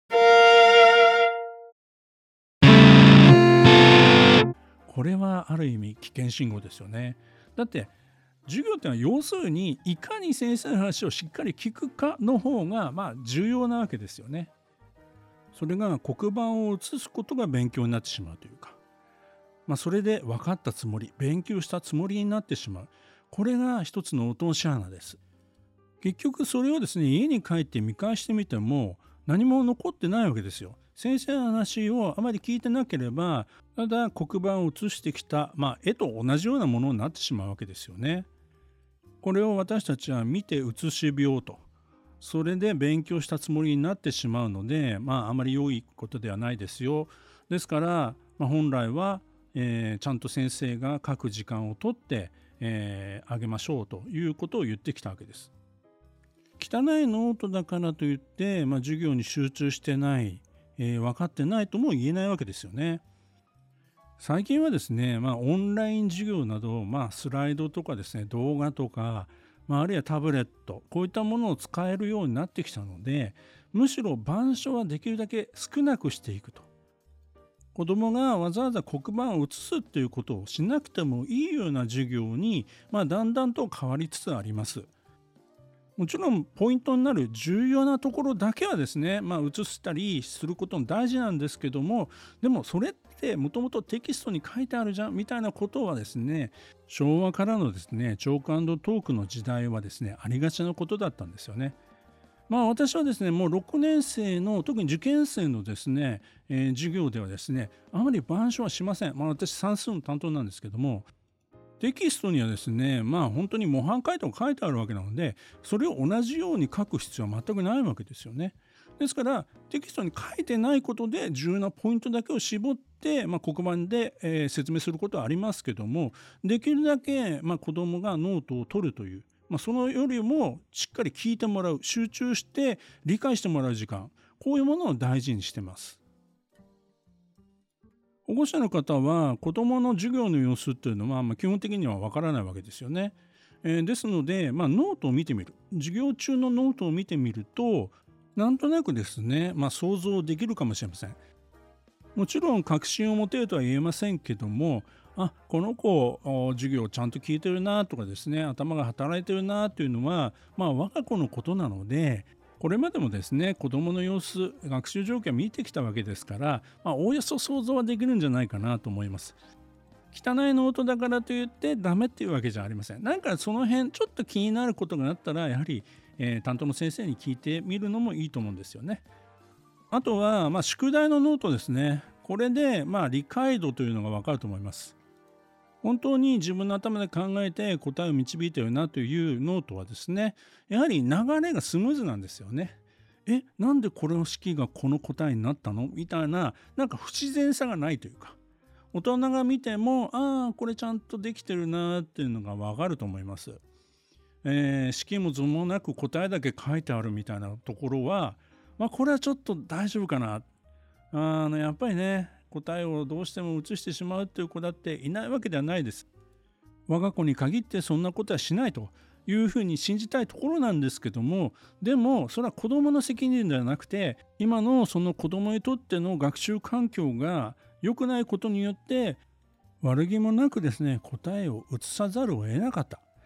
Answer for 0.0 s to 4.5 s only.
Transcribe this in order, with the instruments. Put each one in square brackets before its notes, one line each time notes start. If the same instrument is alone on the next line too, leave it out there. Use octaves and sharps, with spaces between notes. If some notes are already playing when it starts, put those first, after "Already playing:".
[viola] A#4 F5
[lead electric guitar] C#3 G3 [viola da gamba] A3
[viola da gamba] C3 F4
[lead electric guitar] B3 A4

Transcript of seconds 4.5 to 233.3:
これはある意味危険信号ですよね。だって授業っていうのは要するにいかに先生の話をしっかり聞くかの方がまあ重要なわけですよね。それが黒板を写すことが勉強になってしまうというか、まあ、それで分かったつもり勉強したつもりになってしまうこれが一つの落とし穴です。結局それをですね家に帰って見返してみても何も残ってないわけですよ。先生の話をあまり聞いてなければただ黒板を写してきた、まあ、絵と同じようなものになってしまうわけですよね。これを私たちは見て写し病とそれで勉強したつもりになってしまうのでまああまり良いことではないですよですから、まあ、本来は、えー、ちゃんと先生が書く時間をとって、えー、あげましょうということを言ってきたわけです。汚いノートだからといって、まあ、授業に集中してない、えー、分かってないとも言えないわけですよね。最近はですね、まあ、オンライン授業など、まあ、スライドとかですね動画とか、まあ、あるいはタブレットこういったものを使えるようになってきたのでむしろ板書はできるだけ少なくしていくと子どもがわざわざ黒板を写すっていうことをしなくてもいいような授業に、まあ、だんだんと変わりつつあります。もちろんポイントになる重要なところだけはですね、まあ、移したりすることも大事なんですけどもでもそれってもともとテキストに書いてあるじゃんみたいなことはですね昭和からのですねチョークトークの時代はですねありがちなことだったんですよね。まあ私はですねもう6年生の特に受験生のですね、えー、授業ではですねあまり板書はしません。まあ私算数の担当なんですけどもテキストにはですねまあ本当に模範解答が書いてあるわけなのでそれを同じように書く必要は全くないわけですよね。ですからテキストに書いてないことで重要なポイントだけを絞って、まあ、黒板で、えー、説明することはありますけどもできるだけ、まあ、子どもがノートを取るという、まあ、そのよりもしっかり聞いてもらう集中して理解してもらう時間こういうものを大事にしてます。保護者の方は子どもの授業の様子っていうのは、まあ、基本的にはわからないわけですよね。えー、ですので、まあ、ノートを見てみる授業中のノートを見てみるとなんとなくですね、まあ、想像できるかもしれません。もちろん確信を持てるとは言えませんけどもあこの子授業ちゃんと聞いてるなとかですね頭が働いてるなというのはまあ我が子のことなのでこれまでもですね子どもの様子学習状況を見てきたわけですから、まあ、おおよそ想像はできるんじゃないかなと思います。汚いノートだからといってダメっていうわけじゃありません。なんかその辺ちょっと気になることがあったらやはり、えー、担当の先生に聞いてみるのもいいと思うんですよね。あとは、まあ、宿題のノートですね。これで、まあ、理解度というのがわかると思います。本当に自分の頭で考えて答えを導いてるなというノートはですね、やはり流れがスムーズなんですよね。え、なんでこれの式がこの答えになったの？みたいな、なんか不自然さがないというか、大人が見ても、ああ、これちゃんとできてるなっていうのがわかると思います。えー、式も図もなく答えだけ書いてあるみたいなところは、まあ、これはちょっと大丈夫かな。あのやっぱりね、答えをどうしても移してしまうという子だっていないわけではないです。我が子に限ってそんなことはしないというふうに信じたいところなんですけどもでもそれは子どもの責任ではなくて今のその子どもにとっての学習環境が良くないことによって悪気もなくですね答えを移さざるを得なかった